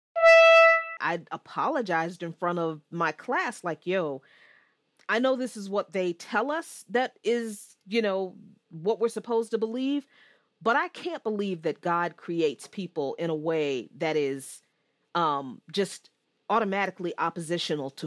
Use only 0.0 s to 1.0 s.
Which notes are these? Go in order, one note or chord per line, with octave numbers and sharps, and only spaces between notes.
E5